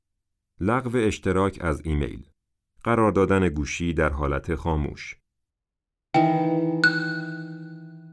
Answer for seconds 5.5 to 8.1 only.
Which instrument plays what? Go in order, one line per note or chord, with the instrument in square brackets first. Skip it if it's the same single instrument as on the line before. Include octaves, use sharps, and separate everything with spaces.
[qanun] D#3 E3 [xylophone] G5
[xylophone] F#6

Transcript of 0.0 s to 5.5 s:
لغو اشتراک از ایمیل قرار دادن گوشی در حالت خاموش